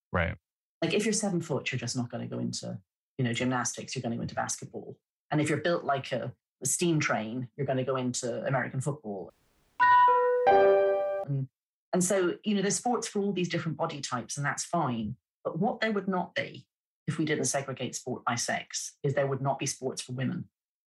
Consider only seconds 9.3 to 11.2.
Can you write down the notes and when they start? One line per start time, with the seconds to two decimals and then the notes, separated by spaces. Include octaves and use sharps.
9.80 B5 F#6 A#6
10.08 B4
10.47 G4 D5 G5